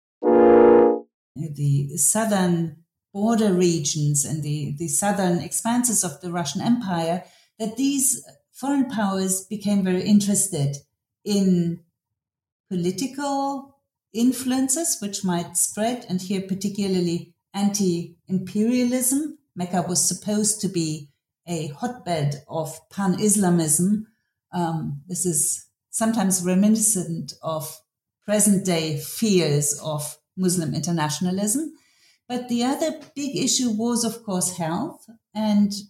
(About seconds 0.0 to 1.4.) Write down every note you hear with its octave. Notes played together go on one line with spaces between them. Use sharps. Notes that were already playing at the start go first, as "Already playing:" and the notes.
A#3 D4 F4 G#4 A#4 B4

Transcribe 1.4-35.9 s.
the southern border regions and the, the southern expanses of the Russian Empire, that these foreign powers became very interested in political influences which might spread, and here particularly anti-imperialism. Mecca was supposed to be a hotbed of pan-Islamism. Um, this is sometimes reminiscent of present day fears of Muslim internationalism. But the other big issue was, of course, health and